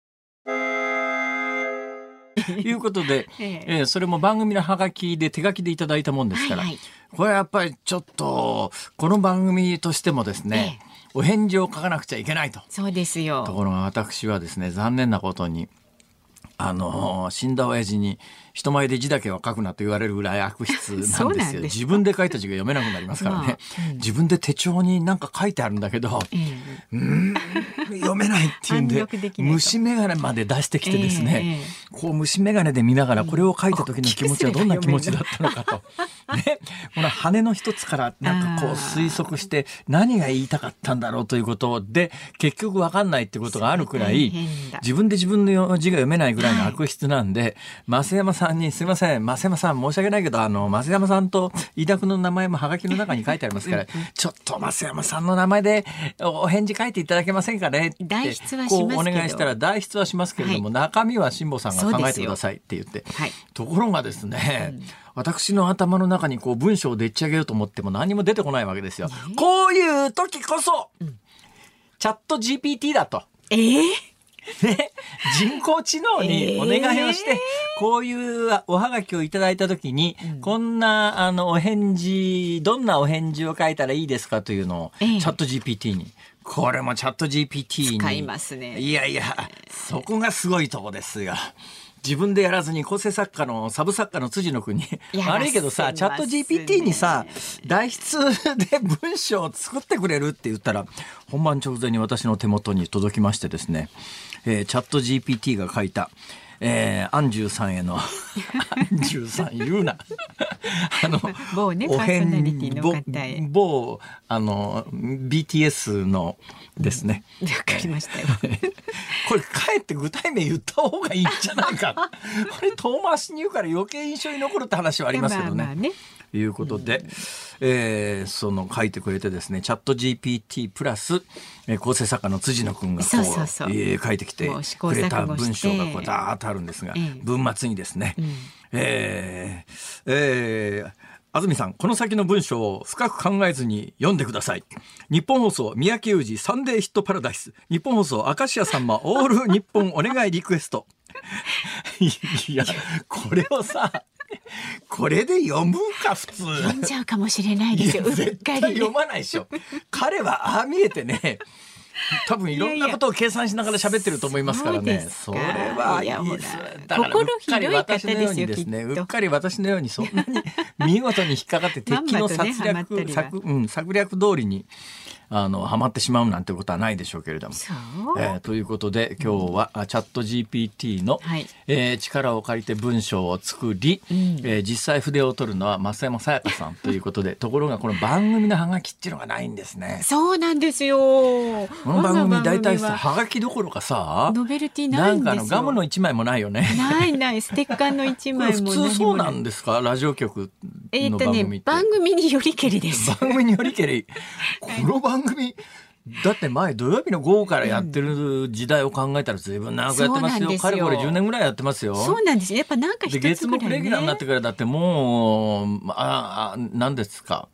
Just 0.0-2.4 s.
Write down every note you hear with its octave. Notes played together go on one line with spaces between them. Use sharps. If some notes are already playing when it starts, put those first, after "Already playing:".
C4 G#4 E5 F5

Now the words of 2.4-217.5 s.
いうことで、 ええそれも番組のはがきで手書きでいただいたもんですから、これやっぱりちょっと、この番組としてもですね、お返事を書かなくちゃいけないと。そうですよ。ところが私はですね、残念なことに、あの、死んだ親父に人前で字だけは書くなと言われるぐらい悪質なんですよ。自分で書いた字が読めなくなりますからね。まあうん、自分で手帳になんか書いてあるんだけど、うん、読めないっていうんで、虫眼鏡まで出してきてですね、えー、こう虫眼鏡で見ながらこれを書いた時の気持ちはどんな気持ちだったのかと。ね、この羽の一つからなんかこう推測して何が言いたかったんだろうということで、結局わかんないってことがあるくらい、自分で自分の字が読めないぐらいの悪質なんで、増山さんにすいません、増山さん申し訳ないけど、あの、増山さんと飯田君の名前もハガキの中に書いてありますから、ちょっと増山さんの名前でお返事書いていただけませんかね。って。代筆はしますお願いしたら代筆はしますけれども、はい、中身は辛坊さんが考えてくださいって言って。はい、ところがですね、うん。私の頭の中にこう文章をでっち上げようと思っても何も出てこないわけですよ。こういう時こそ、うん、チャット GPT だと。えー？ね、人工知能にお願いをして、えー、こういうおはがきをいただいたときに、うん、こんな、あの、お返事、どんなお返事を書いたらいいですかというのを、えー、チャット GPT に。これもチャット GPT に。使いますね。いやいや、そこがすごいとこですよ。自分でやらずに構成作家のサブ作家の辻野君に 悪いけどさチャット GPT にさ 代筆で文章を作ってくれるって言ったら本番直前に私の手元に届きましてですね、えー、チャット GPT が書いた えー、アンジュさんへの、 アンジュさん言うな。あの、某ね、パーソナリティの方へ。某、あの、BTS の ですね。わ、かりましたよ。これ、かえって具体名言った方がいいんじゃないか。これ、遠回しに言うから余計印象に残るって話はありますけどね。まあまあねいうことで、うん、えー、その書いてくれてですね、チャット GPT プラス、えー、構成作家の辻野くんがこう、そえー、書いてきてくれた文章がこうダーッとあるんですが、文末にですね、うん、えー、えー、安住さん、この先の文章を深く考えずに読んでください。日本放送、三宅裕二、サンデーヒットパラダイス。日本放送、明石家さんま、オール日本お願いリクエスト。いや、これをさ、これで読むか普通。読んじゃうかもしれないですよ。絶対読まないでしょ。彼はああ見えてね多分いろんなことを計算しながら喋ってると思いますからね。それはいいです。だからうっかり私のようにですね、うっかり私のようにそんなに見事に引っかかって敵の策略、策、うん、策略通りにあの、ハマってしまうなんてことはないでしょうけれども。えー、ということで、今日は、うん、チャット GPT の、はい、えー、力を借りて文章を作り、うん、えー、実際筆を取るのは増山さやかさんということで、 ところがこの番組のハガキっていうのがないんですね。そうなんですよ。この番組大体さ、ハガキどころかさ、ノベルティないんですよ。なんかあの、ガムの一枚もないよね。ないない、ステッカーの一枚も普通そうなんですかラジオ局の番組って。えっとね、番組によりけりです。番組によりけり。この番番組だって前土曜日の午後からやってる時代を考えたら随分長くやってますよ。かれこれ10年ぐらいやってますよ。そうなんですやっぱなんか一つぐらい、ね、月木レギュラーになってからだってもう、ああ、何ですか。